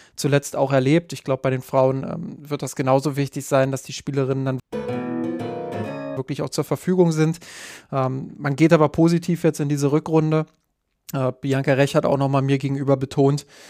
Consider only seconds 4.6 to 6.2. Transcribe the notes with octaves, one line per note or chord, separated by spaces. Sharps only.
D2 A3 B4
B2 E3
F3
F#2 A#2 D#3 A4 B4
G#2 D#3 F#3 G#3 A3 F4
D3 C#4 D#5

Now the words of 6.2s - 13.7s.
wirklich auch zur Verfügung sind. Ähm, man geht aber positiv jetzt in diese Rückrunde. Uh, Bianca Rech hat auch nochmal mir gegenüber betont,